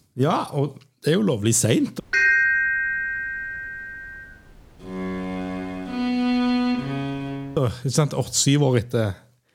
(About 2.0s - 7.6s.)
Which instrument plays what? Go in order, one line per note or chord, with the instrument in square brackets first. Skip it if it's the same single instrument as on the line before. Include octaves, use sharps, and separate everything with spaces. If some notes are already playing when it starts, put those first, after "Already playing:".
[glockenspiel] F#6 G6 A#6 C7 D#7
[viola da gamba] F#2
B3
C#3